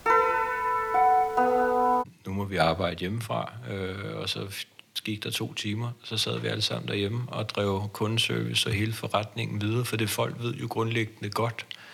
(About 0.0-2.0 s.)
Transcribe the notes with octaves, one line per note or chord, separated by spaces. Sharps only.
A4 B4
F#5
B3